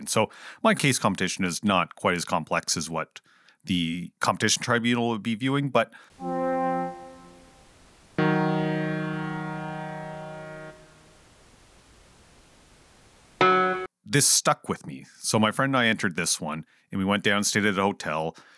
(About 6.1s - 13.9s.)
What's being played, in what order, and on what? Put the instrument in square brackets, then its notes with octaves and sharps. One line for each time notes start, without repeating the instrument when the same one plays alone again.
[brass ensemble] F3 C4
[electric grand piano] D#3 F#3
[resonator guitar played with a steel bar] F#3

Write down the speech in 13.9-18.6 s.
this stuck with me. So my friend and I entered this one, and we went down, and stayed at a hotel,